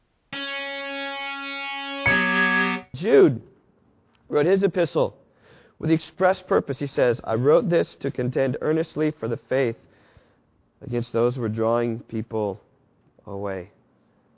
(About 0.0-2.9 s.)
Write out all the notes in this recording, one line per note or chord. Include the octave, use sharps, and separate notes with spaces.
C#4
F#3 B3 G4 G#6 C#7